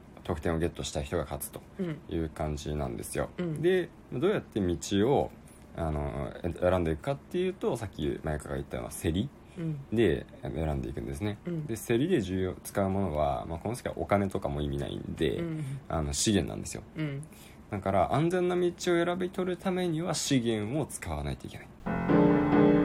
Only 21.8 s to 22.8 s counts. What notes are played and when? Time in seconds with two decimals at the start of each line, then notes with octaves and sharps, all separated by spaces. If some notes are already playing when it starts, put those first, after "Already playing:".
21.86 F1
22.08 D#2 D3 F3 G#3
22.30 F1
22.52 D#2 D3 F3 G#3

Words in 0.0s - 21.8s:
得点をゲットした人が勝つとうん。いう感じなんですよ、うん。でどうやって道をあのえ選んでいくかっていうとさっき前川が言ったような競りうん。で選んでいくんですね、うん。で競りで重要使うものは、まあ、この世界はお金とかも意味ないんで、うん。あの資源なんですよ。うん。だから安全な道を選び取るためには資源を使わないといけない。